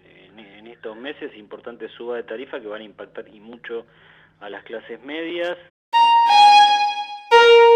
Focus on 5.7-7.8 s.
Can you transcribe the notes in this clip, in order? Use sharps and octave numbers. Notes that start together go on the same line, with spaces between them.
A#5
G#5
A#4